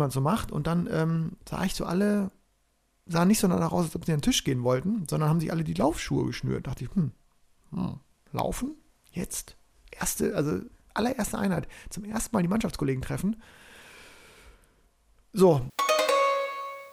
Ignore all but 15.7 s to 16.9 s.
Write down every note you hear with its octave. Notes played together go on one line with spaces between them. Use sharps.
C#6
D#5
C5
C#5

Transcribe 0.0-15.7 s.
man so macht. Und dann ähm, sah ich so alle, sahen nicht so danach aus, als ob sie an den Tisch gehen wollten, sondern haben sich alle die Laufschuhe geschnürt. dachte ich, hm, hm, laufen? Jetzt? Erste, also allererste Einheit. Zum ersten Mal die Mannschaftskollegen treffen. So,